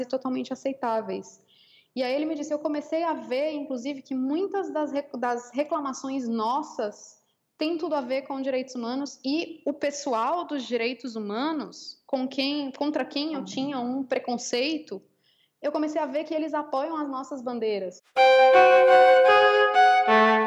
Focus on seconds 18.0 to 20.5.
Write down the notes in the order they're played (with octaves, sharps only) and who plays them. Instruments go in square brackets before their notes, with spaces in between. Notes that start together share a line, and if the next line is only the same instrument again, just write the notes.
[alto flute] C5 [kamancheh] G5
[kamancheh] F#4
F#5
G#4
F#5
A3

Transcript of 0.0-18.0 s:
e totalmente aceitáveis. E aí ele me disse, eu comecei a ver, inclusive, que muitas das, das reclamações nossas têm tudo a ver com direitos humanos e o pessoal dos direitos humanos, com quem, contra quem eu tinha um preconceito, eu comecei a ver que eles apoiam as nossas bandeiras.